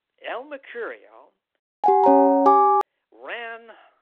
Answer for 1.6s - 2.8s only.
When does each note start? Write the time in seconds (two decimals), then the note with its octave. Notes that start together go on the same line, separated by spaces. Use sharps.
1.84 G4 F#5 G#5
2.04 C#4 C#5 F#5 A#5
2.46 G4 G#5 D6